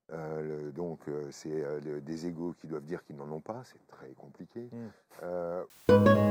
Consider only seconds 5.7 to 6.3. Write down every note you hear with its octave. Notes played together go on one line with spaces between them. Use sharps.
G#2 B4
C#5
G#3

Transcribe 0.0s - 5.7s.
Euh, donc, c'est euh, des égaux qui doivent dire qu'ils n'en ont pas, c'est très compliqué. Mm.